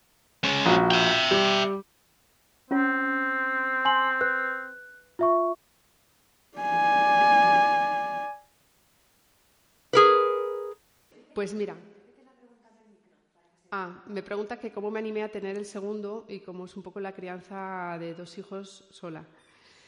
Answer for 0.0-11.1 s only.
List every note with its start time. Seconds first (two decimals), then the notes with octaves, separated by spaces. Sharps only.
0.44 G#3 C#4
0.66 A#1 F#4
0.91 E5 G5
1.31 G3 G4
2.71 C4 C#4 F4 C#5
3.85 G#5 C6 F#7
4.21 B4 F#6
5.19 F4 E5 C#6
6.58 D5 G#5
9.93 G#4 A#4 B4